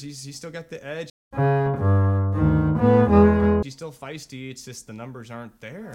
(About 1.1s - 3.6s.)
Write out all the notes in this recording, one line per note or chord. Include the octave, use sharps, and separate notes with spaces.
C#3
G2
D2 D#3
A2 B3
E2 G#3